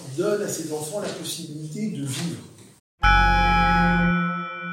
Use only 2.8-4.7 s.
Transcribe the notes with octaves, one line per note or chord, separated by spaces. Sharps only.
F#1 F3 G#5 E6 F#6 D7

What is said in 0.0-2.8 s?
donne à ses enfants la possibilité de vivre,